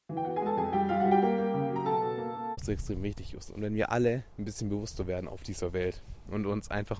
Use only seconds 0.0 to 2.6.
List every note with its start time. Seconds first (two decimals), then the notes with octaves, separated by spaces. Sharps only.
0.09 E3
0.17 G5
0.25 B3 F#4 F#5
0.36 G#4 G#5
0.42 G#3 A4 A5
0.57 F2 G#4 G#5
0.73 G3 G4 G5
0.89 G3 F4 F5
1.00 G3 F#4 F#5
1.11 G4 G5
1.22 A#3
1.38 A#3
1.54 C#3
1.69 F#3
1.76 A#5
1.85 B2 A4 A5
2.02 B2
2.17 A#3
2.34 A#3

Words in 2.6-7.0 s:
so extrem wichtig ist. Und wenn wir alle ein bisschen bewusster werden auf dieser Welt und uns einfach